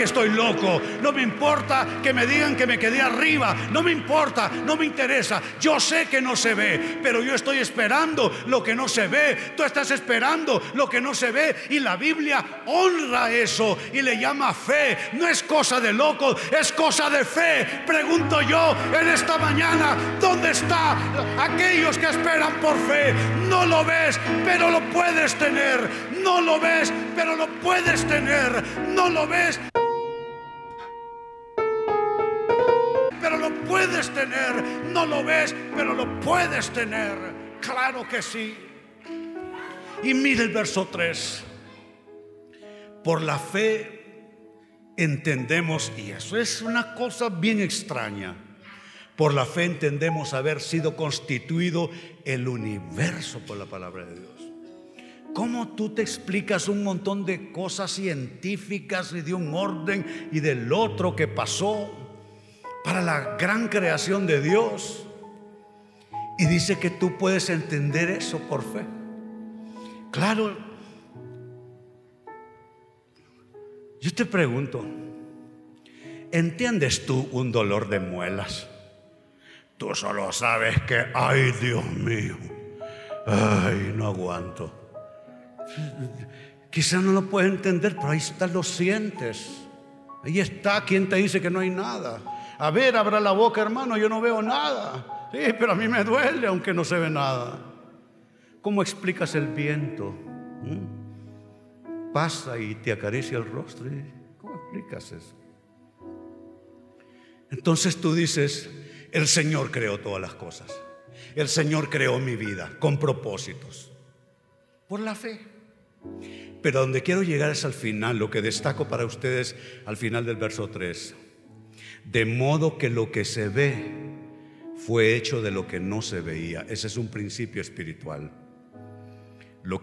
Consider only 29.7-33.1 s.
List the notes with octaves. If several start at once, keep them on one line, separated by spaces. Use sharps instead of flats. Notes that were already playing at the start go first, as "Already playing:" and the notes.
A#4
A4
G#4
A4
A#4
B4
A#4
C5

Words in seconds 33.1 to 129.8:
pero lo puedes tener. No lo ves, pero lo puedes tener. Claro que sí. Y mire el verso 3. Por la fe entendemos, y eso es una cosa bien extraña, por la fe entendemos haber sido constituido el universo por la palabra de Dios. ¿Cómo tú te explicas un montón de cosas científicas y de un orden y del otro que pasó para la gran creación de Dios? Y dice que tú puedes entender eso por fe. Claro, Yo te pregunto, ¿entiendes tú un dolor de muelas? Tú solo sabes que, ay Dios mío, ay, no aguanto. Quizá no lo puedes entender, pero ahí está, lo sientes. Ahí está, quien te dice que no hay nada? A ver, abra la boca, hermano, yo no veo nada. Sí, pero a mí me duele, aunque no se ve nada. ¿Cómo explicas el viento? ¿Mm? pasa y te acaricia el rostro. ¿Cómo explicas eso? Entonces tú dices, el Señor creó todas las cosas. El Señor creó mi vida con propósitos. Por la fe. Pero donde quiero llegar es al final, lo que destaco para ustedes al final del verso 3. De modo que lo que se ve fue hecho de lo que no se veía. Ese es un principio espiritual. Lo